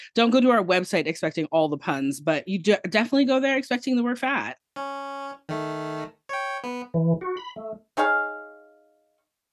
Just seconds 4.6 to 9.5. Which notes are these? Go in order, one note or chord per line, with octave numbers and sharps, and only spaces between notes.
C#4
D#3 A3
C#5 G5
B3
E3
F#4
B5
A3
D#4 G#4 C#5 F5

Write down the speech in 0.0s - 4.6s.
don't go to our website expecting all the puns, but you d- definitely go there expecting the word fat.